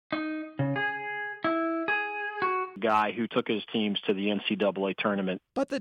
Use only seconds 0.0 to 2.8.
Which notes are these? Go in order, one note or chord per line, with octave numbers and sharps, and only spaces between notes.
D#4
C#3
G#4
E4
G#4
F#4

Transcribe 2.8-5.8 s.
guy who took his teams to the NCAA tournament. But the